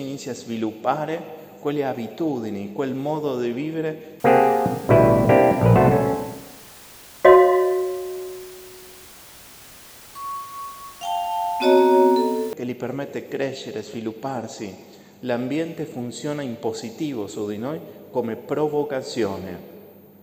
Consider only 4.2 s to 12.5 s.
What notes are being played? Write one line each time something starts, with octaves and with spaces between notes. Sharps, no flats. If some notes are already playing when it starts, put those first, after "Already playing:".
A#3 C4 G4 G#4 F#5 A5
A1 B2 D3 G3 E4 B4
A#3 C4 D4 E4 G4
A#1 A#4 B4
C2 A3 B3 F#4 C5 A5
C#4 A4
F#4 C#5 D#5 F5 C6
C#6
F5 G5 A5
B3 C4 F#4 C#5 D#5 A#5
A4